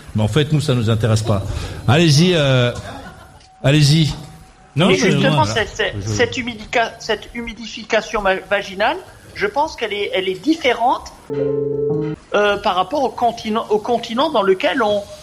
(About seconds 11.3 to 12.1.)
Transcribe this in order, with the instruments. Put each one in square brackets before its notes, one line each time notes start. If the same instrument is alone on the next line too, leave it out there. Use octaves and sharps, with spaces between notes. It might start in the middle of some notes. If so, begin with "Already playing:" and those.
Already playing: [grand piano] C#3 A4
C5
A4
A4
D#3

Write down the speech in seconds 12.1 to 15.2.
euh, par rapport au continent, au continent dans lequel on,